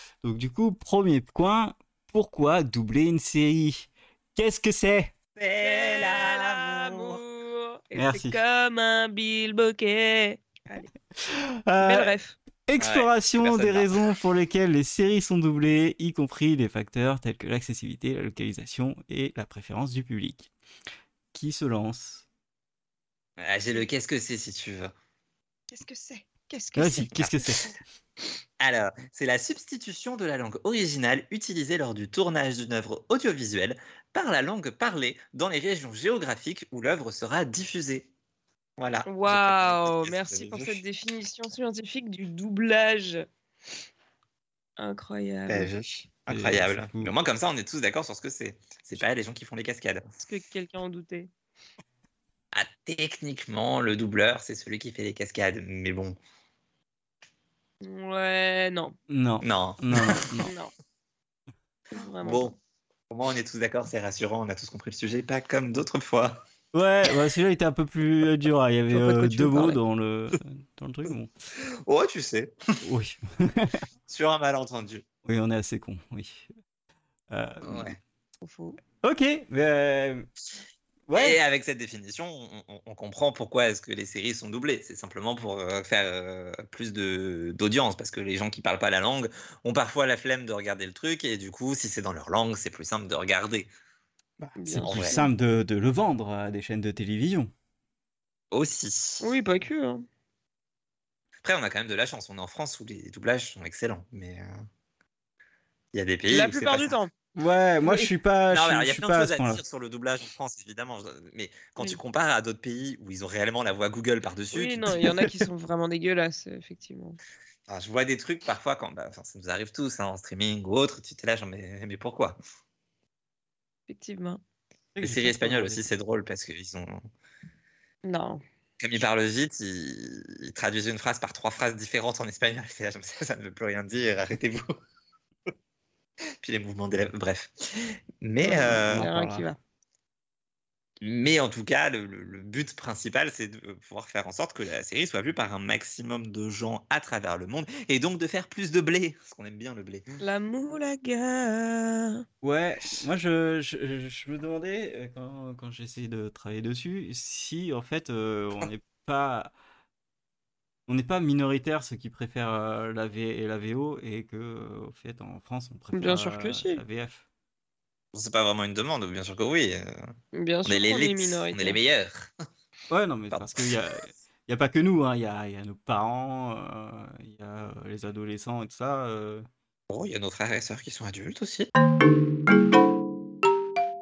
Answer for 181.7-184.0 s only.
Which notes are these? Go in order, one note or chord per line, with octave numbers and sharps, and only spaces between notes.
D#3 A#3 C5
D3 D4 D#4 G4 A4
G3 A#3 E4 G#4
D4 E4 A4 C5 F#5 B5
G4 A#5
F5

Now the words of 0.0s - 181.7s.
Donc du coup, premier point, pourquoi doubler une série? Qu'est-ce que c'est? C'est l'amour. Et Merci. C'est comme un bilboquet. Euh, Belle ref. Exploration Ouais, des raisons pour lesquelles les séries sont doublées, y compris des facteurs tels que l'accessibilité, la localisation et la préférence du public. Qui se lance? Ah, j'ai le qu'est-ce que c'est si tu veux. Qu'est-ce que c'est? Qu'est-ce que Vas-y, c'est qu'est-ce que c'est? Alors, c'est la substitution de la langue originale utilisée lors du tournage d'une œuvre audiovisuelle par la langue parlée dans les régions géographiques où l'œuvre sera diffusée. Voilà. Waouh, merci pour cette définition scientifique du doublage. Incroyable. Eh, je- Incroyable. Mais au moins, comme ça, on est tous d'accord sur ce que c'est. C'est pas les gens qui font les cascades. Est-ce que quelqu'un en doutait? Ah, techniquement, le doubleur, c'est celui qui fait les cascades. Mais bon, Ouais, non. Non, non. non, non, non. Non. Vraiment. Bon, au moins, on est tous d'accord, c'est rassurant, on a tous compris le sujet, pas comme d'autres fois. Ouais, ouais, celui-là était un peu plus euh, dur. hein. Il y avait euh, deux veux mots parler. dans le dans le truc. Bon. Oh, tu sais, Oui, sur un malentendu. oui, on est assez con. Oui. Euh, Ouais. Trop faux. Ok, mais euh, ouais. Et avec cette définition, on, on- on comprend pourquoi est-ce que les séries sont doublées. C'est simplement pour euh, faire euh, plus de d'audience, parce que les gens qui parlent pas la langue ont parfois la flemme de regarder le truc, et du coup, si c'est dans leur langue, c'est plus simple de regarder. C'est Bien plus vrai. simple de, de le vendre à des chaînes de télévision. Aussi. Oui, pas que. hein. Après, on a quand même de la chance. On est en France où les doublages sont excellents, mais euh, il y a des pays La où c'est plupart pas du ça. temps. Ouais, moi je suis pas, Non, je, mais alors, il y a plein pas de choses à dire sur le doublage en France, évidemment. Mais quand Oui. tu compares à d'autres pays où ils ont réellement la voix Google par-dessus, Oui, tu non, il y en a qui sont vraiment dégueulasses, effectivement. Enfin, je vois des trucs parfois quand bah, ça nous arrive tous hein, en streaming ou autre, tu t'es là, genre, mais, mais pourquoi? Effectivement. Les séries espagnoles aussi, c'est drôle parce qu'ils ont. Non. Comme ils parlent vite, ils... ils traduisent une phrase par trois phrases différentes en espagnol. Là, ça ne veut plus rien dire, arrêtez-vous. Puis les mouvements des lèvres, bref. Mais, Il y euh, a rien voilà. qui va. mais en tout cas, le, le- le but principal, c'est de pouvoir faire en sorte que la série soit vue par un maximum de gens à travers le monde et donc de faire plus de blé, parce qu'on aime bien le blé. La moulaga. Ouais, moi je, je, je me demandais euh, quand, quand j'ai essayé de travailler dessus si en fait euh, on n'est pas on n'est pas minoritaire ceux qui préfèrent euh, la V et la VO et que euh, au fait en France on préfère Bien sûr que euh, si. la VF. C'est pas vraiment une demande, bien sûr que oui. euh, Bien On sûr est les est on minoritaire. est les meilleurs. Ouais non mais Pardon. parce qu'il y a il y a pas que nous hein, il y a y a nos parents, euh, il y a les adolescents et tout ça. euh, Oh, il y a nos frères et sœurs qui sont adultes aussi.